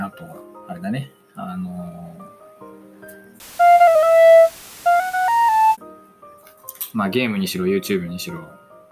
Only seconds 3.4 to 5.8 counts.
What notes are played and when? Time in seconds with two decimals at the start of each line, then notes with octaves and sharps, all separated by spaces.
3.59 F5
3.80 F5
3.87 E5
3.95 D#5
4.03 E5
4.86 F5
5.00 F#5
5.13 F#5
5.28 A#5
5.49 A5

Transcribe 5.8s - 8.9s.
まあ、ゲームにしろ、YouTube にしろ、